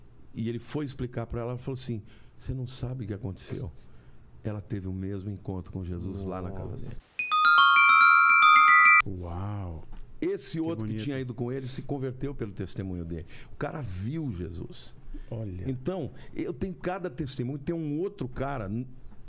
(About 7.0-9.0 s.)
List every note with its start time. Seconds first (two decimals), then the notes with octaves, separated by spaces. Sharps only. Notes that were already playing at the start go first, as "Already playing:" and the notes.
7.19 D#7
7.32 D#6
7.45 F6
7.58 C#6
7.76 D7
7.89 E6
8.01 F6
8.30 D7
8.42 D#6
8.56 C7
8.68 B6
8.85 D7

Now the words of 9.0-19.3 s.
Uau. Esse outro que bonito. tinha ido com ele se converteu pelo testemunho dele. O cara viu Jesus. Olha. Então, eu tenho cada testemunho. Tem um outro cara